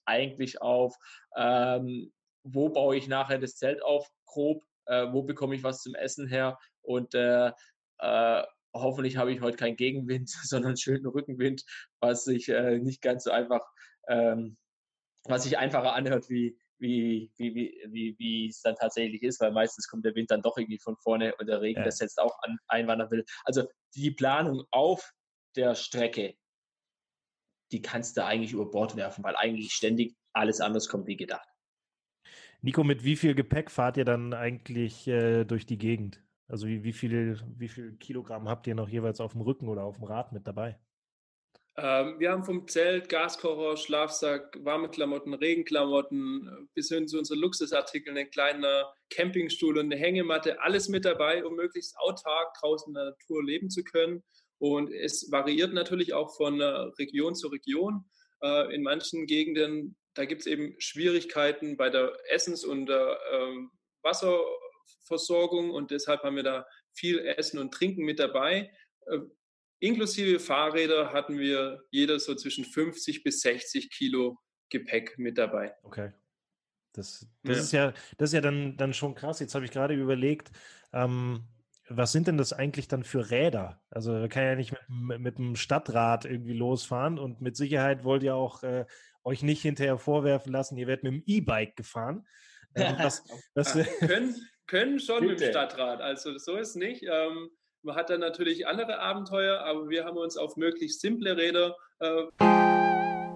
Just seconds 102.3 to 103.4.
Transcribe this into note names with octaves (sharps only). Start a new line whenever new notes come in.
F3 G#3 G5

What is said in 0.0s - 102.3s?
eigentlich auf, ähm, wo baue ich nachher das Zelt auf, grob, äh, wo bekomme ich was zum Essen her und äh, äh, hoffentlich habe ich heute keinen Gegenwind, sondern einen schönen Rückenwind, was sich äh, nicht ganz so einfach, ähm, was sich einfacher anhört wie wie, wie, wie, wie, es dann tatsächlich ist, weil meistens kommt der Wind dann doch irgendwie von vorne und der Regen, ja. das setzt auch an, ein, wann er will. Also die Planung auf der Strecke, die kannst du eigentlich über Bord werfen, weil eigentlich ständig alles anders kommt wie gedacht. Nico, mit wie viel Gepäck fahrt ihr dann eigentlich äh, durch die Gegend? Also wie, wie, viel, wie viel Kilogramm habt ihr noch jeweils auf dem Rücken oder auf dem Rad mit dabei? Ähm, wir haben vom Zelt, Gaskocher, Schlafsack, warme Klamotten, Regenklamotten bis hin zu unseren Luxusartikeln, ein kleiner Campingstuhl und eine Hängematte, alles mit dabei, um möglichst autark draußen in der Natur leben zu können. Und es variiert natürlich auch von Region zu Region. Äh, in manchen Gegenden, da gibt es eben Schwierigkeiten bei der Essens- und der ähm, Wasserversorgung und deshalb haben wir da viel Essen und Trinken mit dabei. Inklusive Fahrräder hatten wir jeder so zwischen 50 bis 60 Kilo Gepäck mit dabei. Okay. Das, das ja. ist ja, das ist ja dann, dann schon krass. Jetzt habe ich gerade überlegt, ähm, was sind denn das eigentlich dann für Räder? Also man kann ja nicht mit, mit dem Stadtrad irgendwie losfahren und mit Sicherheit wollt ihr auch äh, euch nicht hinterher vorwerfen lassen, ihr werdet mit dem E-Bike gefahren. Ähm, was, was, ja, können, können schon Bitte. mit dem Stadtrad, also so ist nicht. Ähm, man hat dann natürlich andere Abenteuer, aber wir haben uns auf möglichst simple Räder äh,